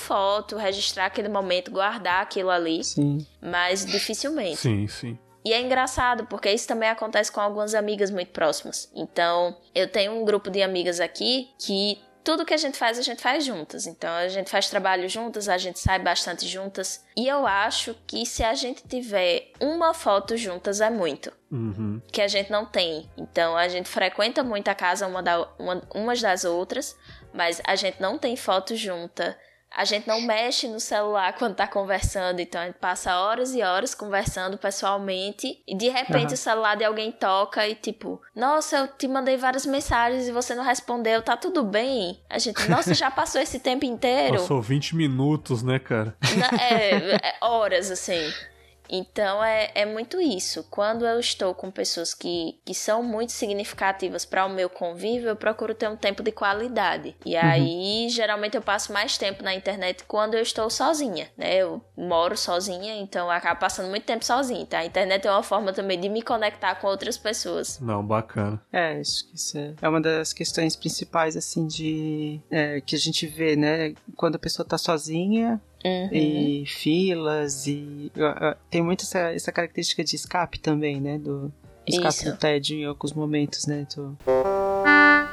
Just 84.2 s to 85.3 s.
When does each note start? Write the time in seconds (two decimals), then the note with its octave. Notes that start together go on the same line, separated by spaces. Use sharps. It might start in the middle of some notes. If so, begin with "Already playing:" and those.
84.27 C3
84.44 G3
84.86 D4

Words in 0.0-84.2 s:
foto, registrar aquele momento, guardar aquilo ali, Sim. mas dificilmente. Sim, sim. E é engraçado, porque isso também acontece com algumas amigas muito próximas. Então, eu tenho um grupo de amigas aqui que tudo que a gente faz, a gente faz juntas. Então, a gente faz trabalho juntas, a gente sai bastante juntas. E eu acho que se a gente tiver uma foto juntas, é muito Uhum. que a gente não tem. Então a gente frequenta muito a casa uma, da, uma umas das outras, mas a gente não tem foto junta. A gente não mexe no celular quando tá conversando, então a gente passa horas e horas conversando pessoalmente e de repente Aham. o celular de alguém toca e tipo, nossa, eu te mandei várias mensagens e você não respondeu, tá tudo bem? A gente, nossa, já passou esse tempo inteiro. Passou 20 minutos, né, cara? Na- é, é, horas, assim. Então é, é muito isso. Quando eu estou com pessoas que, que são muito significativas para o meu convívio, eu procuro ter um tempo de qualidade. E uhum. aí, geralmente, eu passo mais tempo na internet quando eu estou sozinha, né? Eu moro sozinha, então eu acabo passando muito tempo sozinha, tá? A internet é uma forma também de me conectar com outras pessoas. Não, bacana. É, acho que isso é, é uma das questões principais, assim, de. É, que a gente vê, né? Quando a pessoa tá sozinha, Uhum. e filas e tem muito essa, essa característica de escape também, né, do, escape Isso. do tédio em alguns momentos, né? Tu